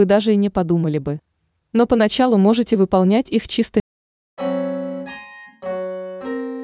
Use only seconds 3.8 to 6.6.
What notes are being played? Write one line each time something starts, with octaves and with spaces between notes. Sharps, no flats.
F#3 C4 C#4 E4
G#5 A#5 C6
F#3 F#4
C4 A#4